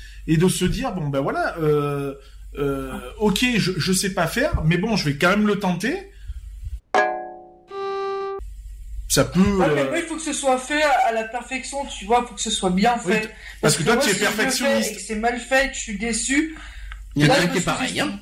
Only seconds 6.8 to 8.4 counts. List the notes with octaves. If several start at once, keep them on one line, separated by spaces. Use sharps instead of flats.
F3 G#3 D4 F#5 G#6
G4